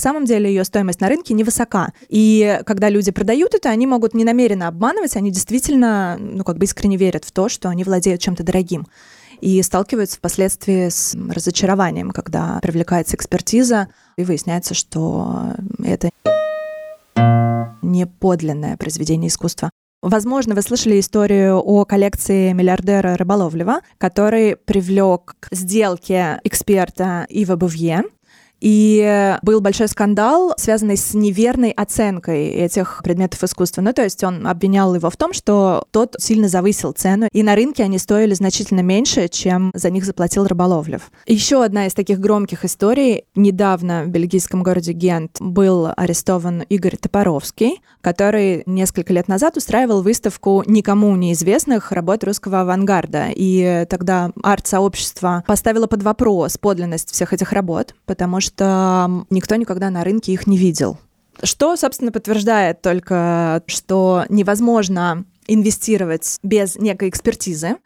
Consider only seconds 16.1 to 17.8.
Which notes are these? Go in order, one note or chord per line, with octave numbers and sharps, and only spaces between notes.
D#5
A#2